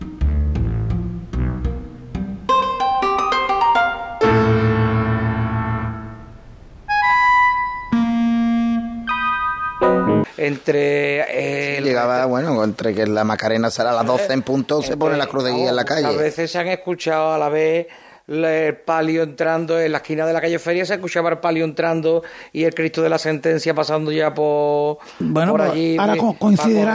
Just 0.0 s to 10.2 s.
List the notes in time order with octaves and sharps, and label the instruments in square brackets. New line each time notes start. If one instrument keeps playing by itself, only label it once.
[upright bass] D#4
D2
A1
F3
B1
A#3
G3
[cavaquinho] C5
C5
G5
G4
D#6
C5
G4
A#5
F5
[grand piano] D#1 A2 A4
[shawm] G#5
B5
[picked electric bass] A#3
[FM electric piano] B5 D#6 G6
F#3 C4 B4 D#5
A2 D#3 G#3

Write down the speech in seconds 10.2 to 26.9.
entre... eh, el- Llegaba, bueno, entre que la Macarena será a las 12 en punto, se pone la cruz de guía en la A calle. veces se han escuchado a la vez el palio entrando en la esquina de la calle Feria, se escuchaba el palio entrando y el Cristo de la sentencia pasando ya por, Bueno, por allí. ahora eh, co-